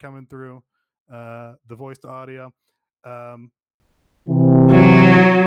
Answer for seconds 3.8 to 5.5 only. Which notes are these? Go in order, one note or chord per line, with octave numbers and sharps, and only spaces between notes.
C3 E3
F#3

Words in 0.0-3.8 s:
coming through. uh, the voice to audio. Um,